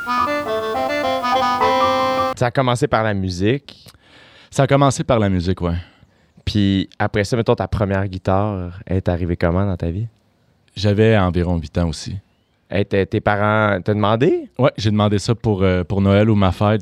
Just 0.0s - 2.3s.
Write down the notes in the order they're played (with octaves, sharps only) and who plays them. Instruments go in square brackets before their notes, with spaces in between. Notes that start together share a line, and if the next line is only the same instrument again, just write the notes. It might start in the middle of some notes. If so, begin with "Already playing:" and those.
Already playing: [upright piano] F6
[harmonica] B3
[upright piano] D6
[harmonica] D4
[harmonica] A3 [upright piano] E5
[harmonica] A3
[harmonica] C4 [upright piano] E5
[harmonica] D4
[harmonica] C4 [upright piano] F5
[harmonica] B3
[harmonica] C4 [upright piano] G5
[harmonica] B3
[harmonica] A3 C4 [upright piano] B5
[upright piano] D6
C6
D6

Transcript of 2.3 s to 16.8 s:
ça a commencé par la musique? Ça a commencé par la musique, ouais. Puis après ça, mettons, ta première guitare est arrivée comment dans ta vie? J'avais environ 8 ans aussi. Hey, t'es- tes parents t'ont demandé? Ouais, j'ai demandé ça pour, euh, pour Noël ou ma fête.